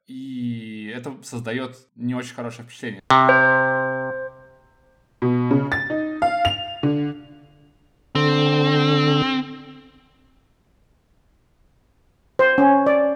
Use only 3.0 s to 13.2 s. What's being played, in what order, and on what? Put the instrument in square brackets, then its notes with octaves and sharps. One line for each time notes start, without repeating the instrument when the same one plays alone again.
[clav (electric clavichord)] C3
[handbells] C5
[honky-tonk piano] B2
C#3
A6
D#4
F5
F7
D3
[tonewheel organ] D3 [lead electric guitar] C4
[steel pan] C5
C#4
D5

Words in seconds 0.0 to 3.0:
И это создает не очень хорошее впечатление.